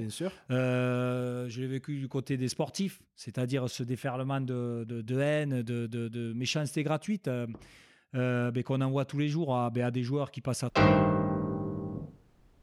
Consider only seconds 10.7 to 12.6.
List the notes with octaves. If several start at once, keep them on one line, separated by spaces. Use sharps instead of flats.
A1 G2 D#3 G4 C5 E5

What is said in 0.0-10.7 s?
Bien sûr. Je l'ai vécu du côté des sportifs, c'est-à-dire ce déferlement de, de, de haine, de, de méchanceté gratuite. Euh, ben, qu'on envoie tous les jours à, ben, à des joueurs qui passent à